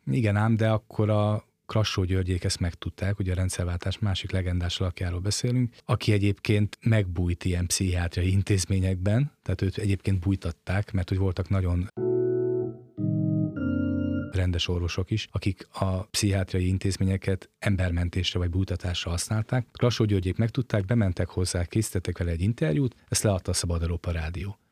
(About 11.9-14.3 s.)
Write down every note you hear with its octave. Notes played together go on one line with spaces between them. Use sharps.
B2 A3 E4 F#4
A2 C3 D#3 G3 D#4
F#2 C#3 A#3 C4 D4 F6